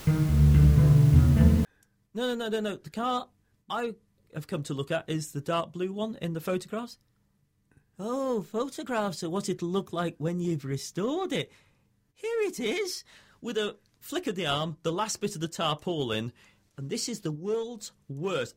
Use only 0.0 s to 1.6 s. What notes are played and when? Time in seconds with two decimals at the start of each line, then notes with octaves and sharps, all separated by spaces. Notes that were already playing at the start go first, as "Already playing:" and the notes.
0.07 D#3
0.29 D2
0.54 C#2 D3
0.76 B2 D3 E3
1.13 D#2 C#3
1.36 D#2 E3 F3 A3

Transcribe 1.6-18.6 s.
"No, no, no, no, no. The car I have come to look at is the dark blue one in the photographs." Oh, photographs of what it'll look like when you've restored it. Here it is, with a flick of the arm, the last bit of the tarpaulin, and this is the world's worst.